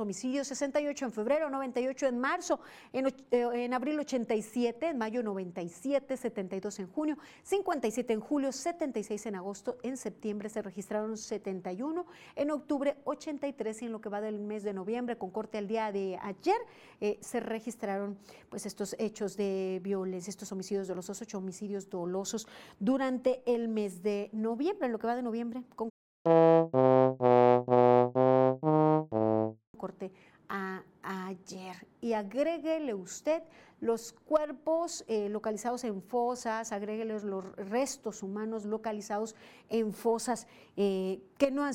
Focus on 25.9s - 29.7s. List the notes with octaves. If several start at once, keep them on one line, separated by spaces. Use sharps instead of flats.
E3
C3
B2
B2
C3
D#3
A2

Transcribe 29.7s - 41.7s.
corte a, ayer. Y agréguele usted los cuerpos eh, localizados en fosas, agréguele los restos humanos localizados en fosas, eh, que no han